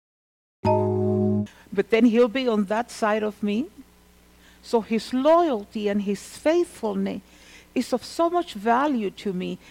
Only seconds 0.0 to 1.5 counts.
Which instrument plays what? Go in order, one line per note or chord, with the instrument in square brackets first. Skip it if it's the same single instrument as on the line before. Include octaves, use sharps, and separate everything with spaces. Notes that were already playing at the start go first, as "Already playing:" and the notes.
[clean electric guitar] G#2 [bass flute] G#3 [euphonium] F#4 [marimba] D#5 A5 A#5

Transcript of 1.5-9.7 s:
but then He'll be on that side of me. So His loyalty and His faithfulness is of so much value to me.